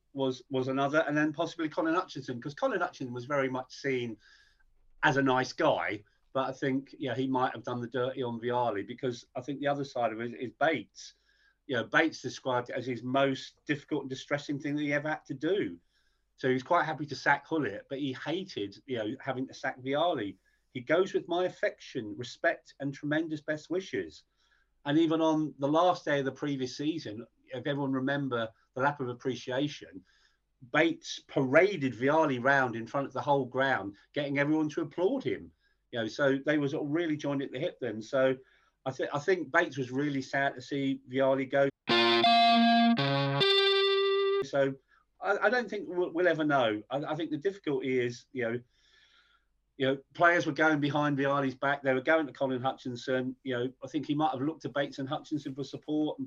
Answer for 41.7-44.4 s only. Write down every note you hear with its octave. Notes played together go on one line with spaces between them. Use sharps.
A#2 F4
A#3 F5
C#3
G4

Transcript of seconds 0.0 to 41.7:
was was another, and then possibly Colin Hutchinson because Colin Hutchinson was very much seen as a nice guy, but I think yeah he might have done the dirty on Vialli because I think the other side of it is Bates. You know, Bates described it as his most difficult and distressing thing that he ever had to do. So he was quite happy to sack Gullit, but he hated you know having to sack Vialli he goes with my affection, respect, and tremendous best wishes. And even on the last day of the previous season, if everyone remember the lap of appreciation, Bates paraded Vialli round in front of the whole ground, getting everyone to applaud him. You know, so they was really joined at the hip then. So I think I think Bates was really sad to see Vialli go.